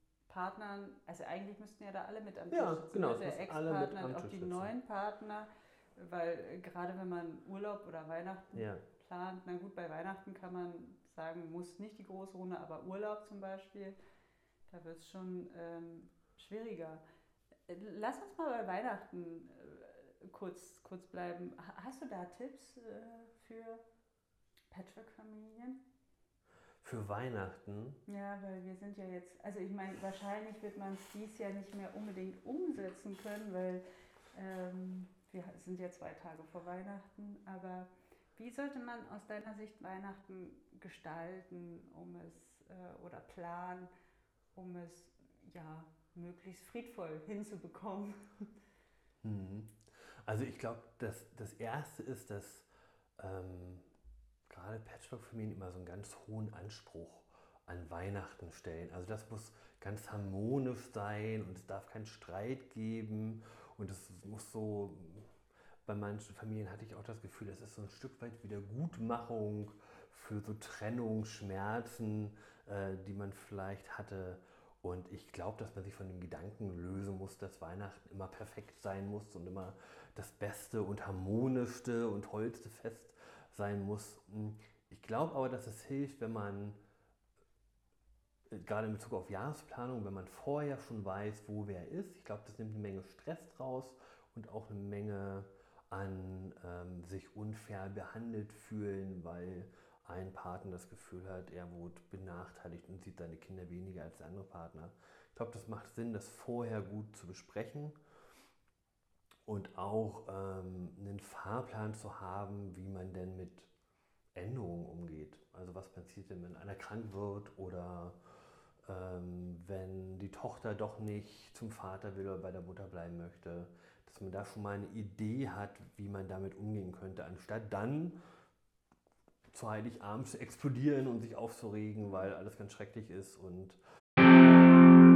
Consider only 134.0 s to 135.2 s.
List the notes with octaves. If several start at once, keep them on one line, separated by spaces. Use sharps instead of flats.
F3 C4 G4